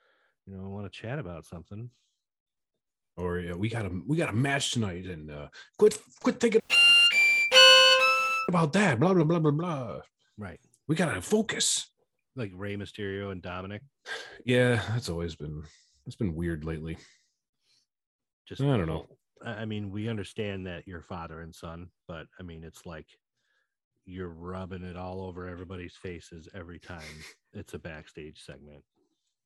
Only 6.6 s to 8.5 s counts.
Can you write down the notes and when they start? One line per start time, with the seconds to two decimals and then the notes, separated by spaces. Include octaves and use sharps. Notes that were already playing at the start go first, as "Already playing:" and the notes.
6.70 F6
7.13 D7
7.51 C5 F#6
8.01 E6